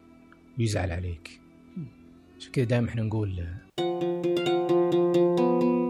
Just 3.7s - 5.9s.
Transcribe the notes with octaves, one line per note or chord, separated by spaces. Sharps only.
F3 F#5
F3
F3
F5
F3 F#5
F3
F3
F3
B3
B3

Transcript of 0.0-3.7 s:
ويزعل عليك. عشان كذا دائما إحنا نقول